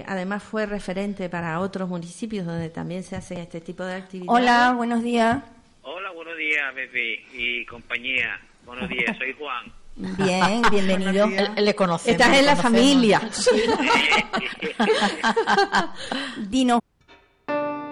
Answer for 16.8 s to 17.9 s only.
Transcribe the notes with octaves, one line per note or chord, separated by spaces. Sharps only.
D4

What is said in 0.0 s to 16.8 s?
además, fue referente para otros municipios donde también se hacen este tipo de actividades. Hola, buenos días. Hola, buenos días, Pepe y compañía. Buenos días, soy Juan. Bien, bienvenido. Le conocemos. Estás en le la familia. Dinos,